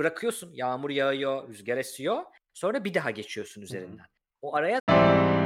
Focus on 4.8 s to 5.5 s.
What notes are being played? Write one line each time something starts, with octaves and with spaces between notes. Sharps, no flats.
G#2 E3 G3 C4 D5 E5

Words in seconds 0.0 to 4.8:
bırakıyorsun. Yağmur yağıyor, rüzgar esiyor. Sonra bir daha geçiyorsun üzerinden. O araya